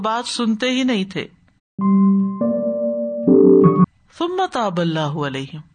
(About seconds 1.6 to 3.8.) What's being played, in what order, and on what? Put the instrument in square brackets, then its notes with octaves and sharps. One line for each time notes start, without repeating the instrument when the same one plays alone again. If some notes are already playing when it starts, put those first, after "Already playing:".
[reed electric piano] G3 C6
A#3 D5
F#3 C4 D4 G4 A4
D#3 F3 F#3 C#6 D#6